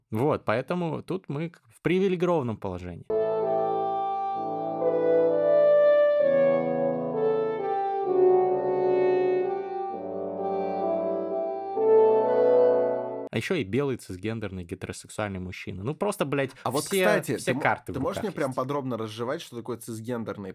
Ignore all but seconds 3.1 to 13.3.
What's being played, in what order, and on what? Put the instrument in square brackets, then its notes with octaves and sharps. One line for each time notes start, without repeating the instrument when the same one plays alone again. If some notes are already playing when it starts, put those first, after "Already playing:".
Already playing: [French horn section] A2 E3 A3 A4
G4
A2 E3 A3 D4
B4
D5
E2 C#3 E3 B3 C#5
C#5
A4
G4
D2 C#3 G3 D4 F#4
F#4
G4
G2 F#3 A3
G4
E4
G4
B2 A3 C#4 A4
B4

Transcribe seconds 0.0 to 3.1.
Вот, поэтому тут мы в привилегированном положении.